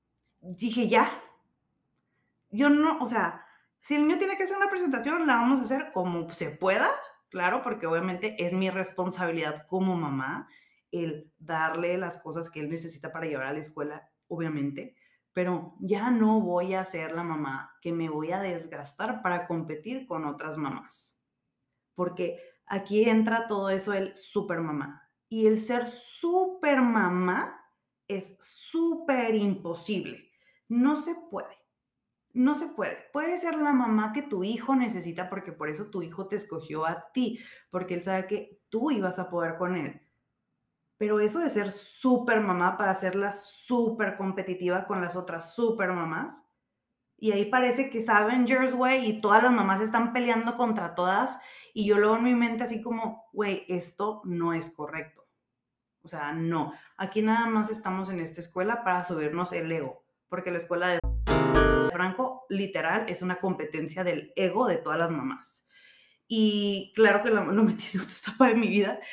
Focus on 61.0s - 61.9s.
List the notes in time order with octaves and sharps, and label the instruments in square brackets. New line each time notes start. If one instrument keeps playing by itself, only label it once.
[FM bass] A1
[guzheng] C3 D#3 A#3 [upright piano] E4 G#4
[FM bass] G1 [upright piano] D#4 D6 G#6 [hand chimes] A4 F#6